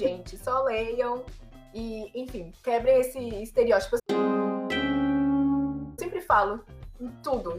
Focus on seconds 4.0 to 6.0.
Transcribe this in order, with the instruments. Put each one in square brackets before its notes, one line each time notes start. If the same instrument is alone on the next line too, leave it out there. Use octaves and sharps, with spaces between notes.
[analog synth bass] G3 [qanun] G#3 C4 [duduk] G#4
[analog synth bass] D2 [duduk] C#4 [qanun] E5 G5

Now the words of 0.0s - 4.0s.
gente. Só leiam. E, enfim, quebrem esse estereótipo. Eu